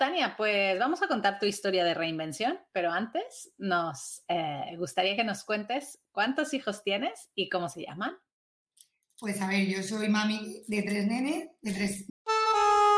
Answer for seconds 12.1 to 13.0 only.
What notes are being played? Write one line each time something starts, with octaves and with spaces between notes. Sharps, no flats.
A4
A4
G#4